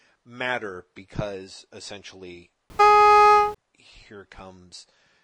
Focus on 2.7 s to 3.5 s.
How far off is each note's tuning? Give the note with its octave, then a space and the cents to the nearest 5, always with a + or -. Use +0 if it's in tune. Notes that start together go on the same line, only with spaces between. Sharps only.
G#4 +10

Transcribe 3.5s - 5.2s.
here comes